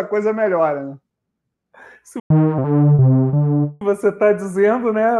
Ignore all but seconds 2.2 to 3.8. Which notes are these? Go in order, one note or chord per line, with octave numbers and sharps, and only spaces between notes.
D#3
C3
D3
C3
D3